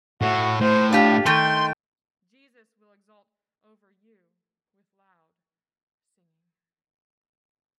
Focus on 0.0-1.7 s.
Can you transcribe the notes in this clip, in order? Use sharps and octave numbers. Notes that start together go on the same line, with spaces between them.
A2 F#4
A2 C5
D4 F4 G4
D#3 A3 G5 C6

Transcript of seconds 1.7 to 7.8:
Jesus will exult over you with loud singing.